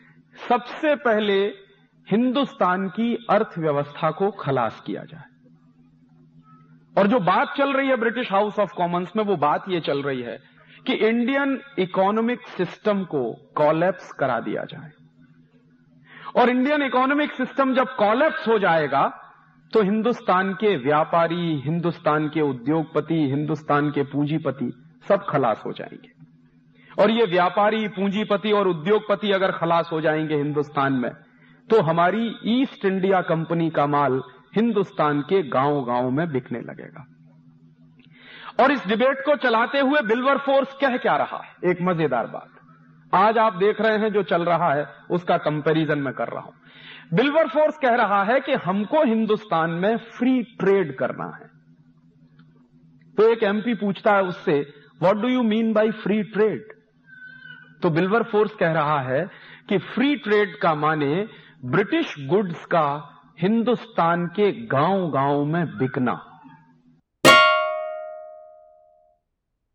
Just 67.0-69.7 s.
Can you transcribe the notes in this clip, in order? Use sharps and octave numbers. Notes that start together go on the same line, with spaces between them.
D#5 F5 C#6